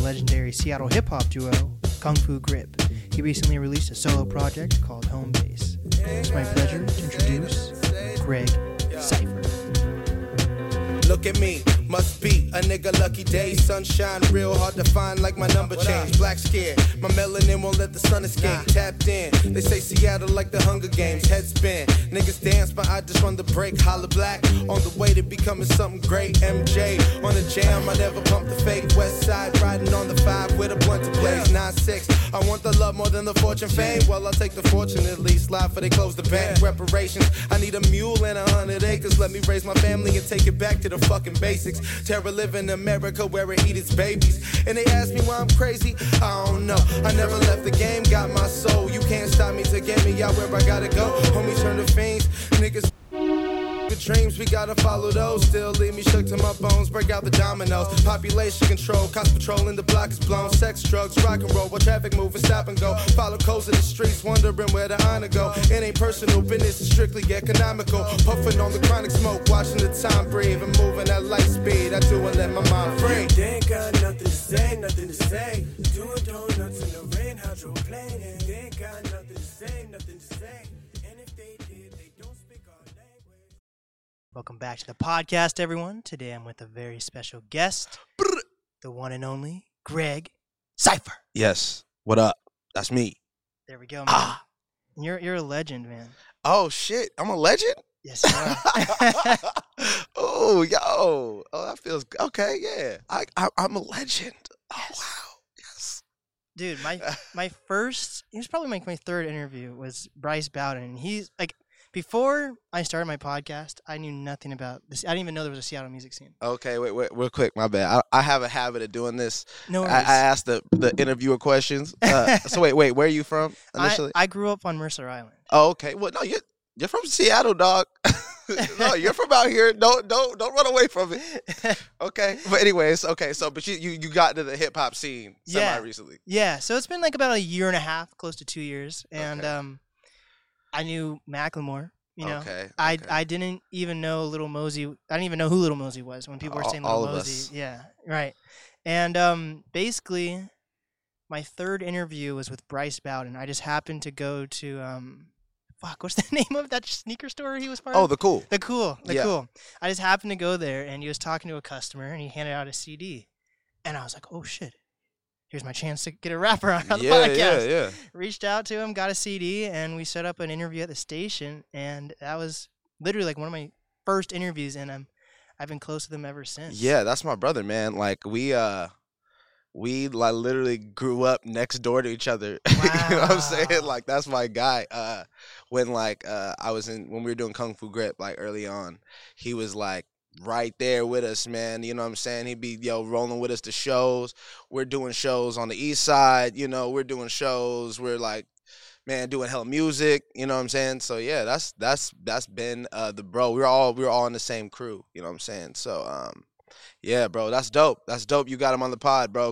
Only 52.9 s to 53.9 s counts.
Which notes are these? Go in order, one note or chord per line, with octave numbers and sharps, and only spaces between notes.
D#4 F#4
D#4 F#4